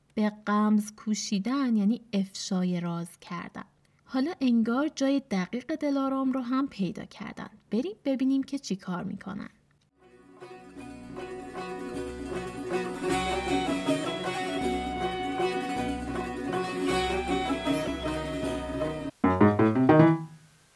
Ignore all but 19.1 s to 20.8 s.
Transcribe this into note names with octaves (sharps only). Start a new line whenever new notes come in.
F#2
G#2
A2
C3
D#3
E3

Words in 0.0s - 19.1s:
به قمز کوشیدن یعنی افشای راز کردن. حالا انگار جای دقیق دلارام رو هم پیدا کردن. بریم ببینیم که چی کار می‌کنن.